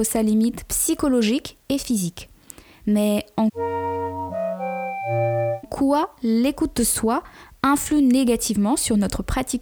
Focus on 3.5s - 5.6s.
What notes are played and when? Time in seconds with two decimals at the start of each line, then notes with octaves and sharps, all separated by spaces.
3.55 F#2 A#4 A#5
4.30 F#3 D#5 E5
4.58 C5 G5
5.04 A#2 D5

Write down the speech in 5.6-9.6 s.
quoi l'écoute de soi influe négativement sur notre pratique